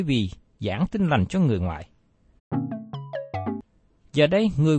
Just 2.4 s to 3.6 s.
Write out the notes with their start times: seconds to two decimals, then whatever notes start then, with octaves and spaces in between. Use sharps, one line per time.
2.52 G#2 B2 D#3 A#3 C4 C#4
2.71 A3
2.93 C#3 B5
3.13 C#5 D#5
3.34 G2 E5 F#5 G#5 D6
3.46 A3 B3 C#4 G4